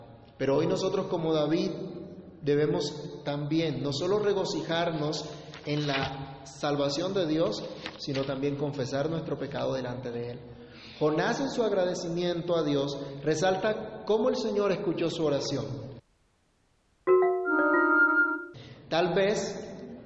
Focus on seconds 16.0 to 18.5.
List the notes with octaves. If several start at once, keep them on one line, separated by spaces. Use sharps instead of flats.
F#4 A#4
F5
D4 D#4 F6
D5
F4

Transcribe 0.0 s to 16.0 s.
Pero hoy nosotros como David debemos también no solo regocijarnos en la salvación de Dios, sino también confesar nuestro pecado delante de Él. Jonás en su agradecimiento a Dios resalta cómo el Señor escuchó su oración.